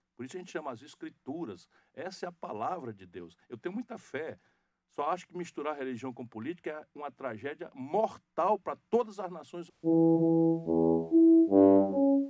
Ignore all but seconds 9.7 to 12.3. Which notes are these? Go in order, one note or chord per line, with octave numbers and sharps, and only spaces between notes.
E3
E3
E2
E4
G2
C#4